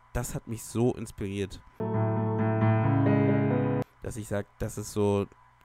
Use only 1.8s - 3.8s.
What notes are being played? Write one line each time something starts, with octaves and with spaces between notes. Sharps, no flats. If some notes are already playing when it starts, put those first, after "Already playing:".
Already playing: A2 F#3 A3
A2
A3
A2
A2
C#2
G#3
G#3
B3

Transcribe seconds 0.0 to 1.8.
das hat mich so inspiriert,